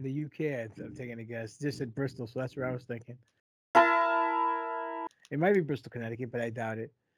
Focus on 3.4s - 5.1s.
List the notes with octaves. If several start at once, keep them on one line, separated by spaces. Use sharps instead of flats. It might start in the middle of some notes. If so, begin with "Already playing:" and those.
E4 A#4 A5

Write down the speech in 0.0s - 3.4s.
In the UK, I'm taking a guess. Just at Bristol, so that's where I was thinking.